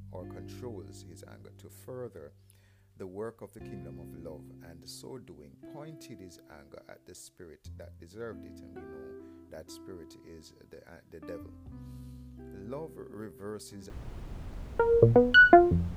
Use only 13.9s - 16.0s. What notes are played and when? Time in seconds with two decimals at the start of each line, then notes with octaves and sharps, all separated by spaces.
14.79 A#4
15.02 A#2
15.16 B3
15.34 F#6
15.53 F4
15.71 F2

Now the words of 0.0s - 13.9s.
or controls his anger to further the work of the kingdom of love, and so doing pointed his anger at the spirit that deserved it, and we know that spirit is the, uh, the devil. Love reverses